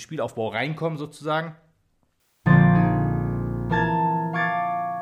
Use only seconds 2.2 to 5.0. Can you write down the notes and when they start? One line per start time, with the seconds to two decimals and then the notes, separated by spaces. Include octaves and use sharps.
2.46 A#1 D3 F3 C4 D5 A6
2.74 D#4 G#4
3.69 E3 A#4 A5 G#6
4.33 F5 C#6 D6 G#6 A6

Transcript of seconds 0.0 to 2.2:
Spielaufbau reinkommen sozusagen.